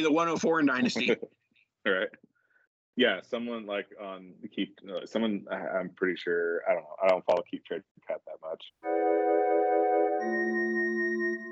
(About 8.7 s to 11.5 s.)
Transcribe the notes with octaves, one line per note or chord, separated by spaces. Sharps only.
E4 G#4 B4 C5 D5 F#5
A3 F4 A#6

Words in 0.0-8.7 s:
the 104 in Dynasty. All right. Yeah, someone like on the keep uh, someone I'm pretty sure I don't know I don't follow keep trade cat that much